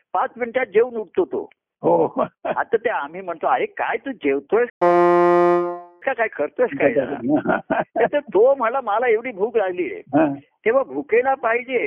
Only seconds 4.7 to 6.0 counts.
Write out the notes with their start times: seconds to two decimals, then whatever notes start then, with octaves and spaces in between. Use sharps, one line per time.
4.82 F3